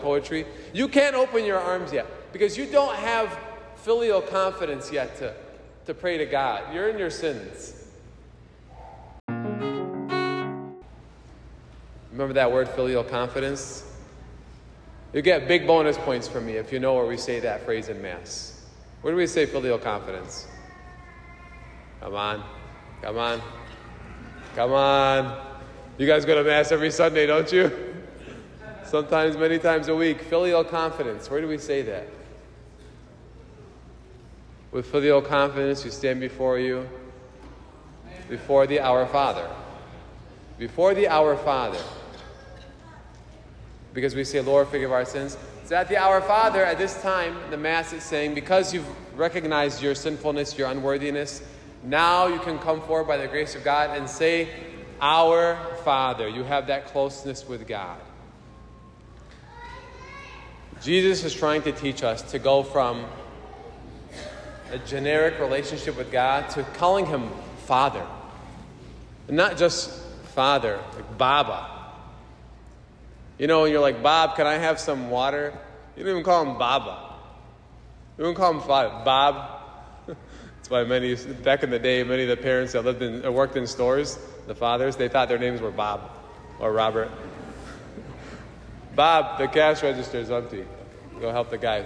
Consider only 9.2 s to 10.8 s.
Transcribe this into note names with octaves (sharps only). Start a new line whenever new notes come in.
A#2
G#3
C#2 G#4
F#3
C#2
C#3 F#4
C#3
C#2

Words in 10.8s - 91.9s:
Remember that word, filial confidence? You get big bonus points from me if you know where we say that phrase in Mass. Where do we say filial confidence? Come on. Come on. Come on. You guys go to Mass every Sunday, don't you? sometimes many times a week. Filial confidence. Where do we say that? With filial confidence, you stand before you, before the Our Father. Before the Our Father. Because we say, Lord, forgive our sins. It's at the Our Father at this time, the Mass is saying, because you've recognized your sinfulness, your unworthiness, now you can come forward by the grace of God and say, Our Father. You have that closeness with God. Jesus is trying to teach us to go from a generic relationship with God to calling Him Father. And not just Father, like Baba. You know, you're like, Bob, can I have some water? You don't even call him Baba. You don't call him Father. Bob. That's why many, back in the day, many of the parents that lived in, worked in stores, the fathers, they thought their names were Bob or Robert. Bob, the cash register is empty. Go help the guy.